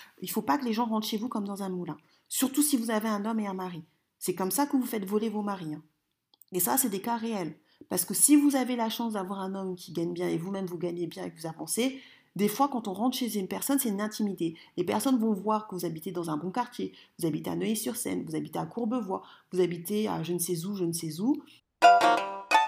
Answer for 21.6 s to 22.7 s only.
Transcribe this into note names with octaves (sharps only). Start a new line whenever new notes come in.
G3 B4 F5
D#3 F3 F#3 A#3
G3
D#5 F#5 A5